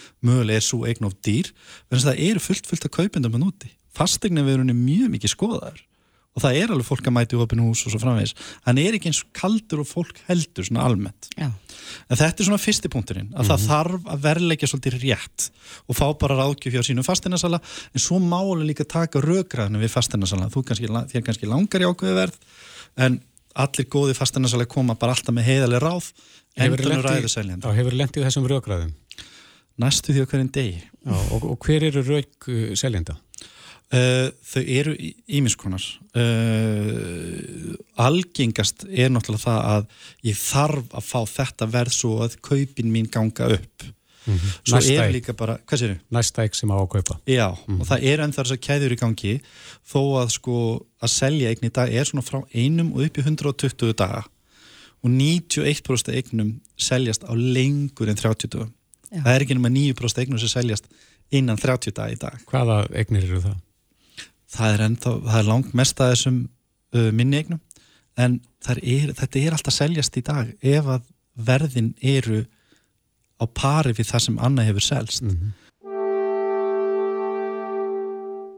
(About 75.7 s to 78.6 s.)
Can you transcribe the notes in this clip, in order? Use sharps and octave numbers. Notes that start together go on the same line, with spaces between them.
A3 G4